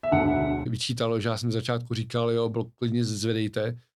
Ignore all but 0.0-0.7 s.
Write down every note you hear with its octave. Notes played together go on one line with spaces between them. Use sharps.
E5
E1 D2 D3 F#5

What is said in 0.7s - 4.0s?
vyčítalo, že já jsem v začátku říkal, jo, blok klidně zvedejte.